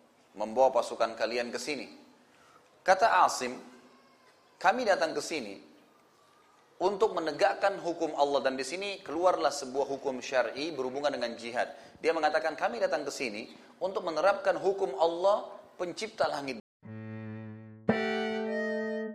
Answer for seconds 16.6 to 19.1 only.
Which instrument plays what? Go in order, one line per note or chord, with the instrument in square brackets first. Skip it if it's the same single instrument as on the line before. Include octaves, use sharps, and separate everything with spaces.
[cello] A2
[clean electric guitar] A3 [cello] G4 F#5
[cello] D#5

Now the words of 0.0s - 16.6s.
Membawa pasukan kalian ke sini. Kata Asim, kami datang ke sini untuk menegakkan hukum Allah dan di sini keluarlah sebuah hukum syar'i berhubungan dengan jihad. Dia mengatakan kami datang ke sini untuk menerapkan hukum Allah pencipta langit